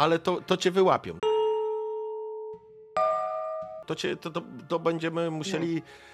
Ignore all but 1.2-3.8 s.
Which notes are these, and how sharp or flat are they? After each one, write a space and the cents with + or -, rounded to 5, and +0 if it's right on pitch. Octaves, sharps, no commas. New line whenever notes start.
A4 -25 A#5 +0
D#5 +35 F#5 +0 D6 +35